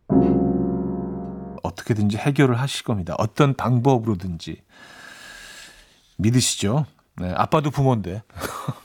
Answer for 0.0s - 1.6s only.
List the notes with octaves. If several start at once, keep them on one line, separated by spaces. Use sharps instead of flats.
C#2 C3 F#3 C#4 F4